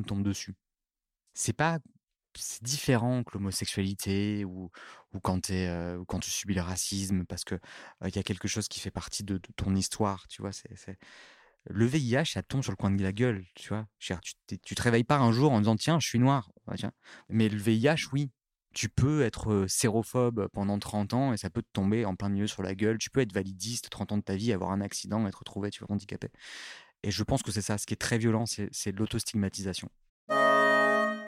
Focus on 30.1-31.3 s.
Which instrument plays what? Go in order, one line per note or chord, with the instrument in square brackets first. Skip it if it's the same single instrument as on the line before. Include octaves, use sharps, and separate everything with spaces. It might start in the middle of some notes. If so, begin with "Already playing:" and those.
[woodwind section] C#3 A3 [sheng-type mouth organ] D#5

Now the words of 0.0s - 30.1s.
nous tombe dessus c'est pas c'est différent que l'homosexualité ou, ou quand, euh, quand tu subis le racisme parce que il y a quelque chose qui fait partie de, ton histoire, tu vois. C'est, Le VIH, ça tombe sur le coin de la gueule, tu vois. Tu, tu te réveilles pas un jour en disant tiens, je suis noir. Mais le VIH, oui. Tu peux être sérophobe pendant 30 ans et ça peut te tomber en plein milieu sur la gueule. Tu peux être validiste 30 ans de ta vie, avoir un accident, être retrouvé, tu vois, handicapé. Et je pense que c'est ça. Ce qui est très violent, c'est l'autostigmatisation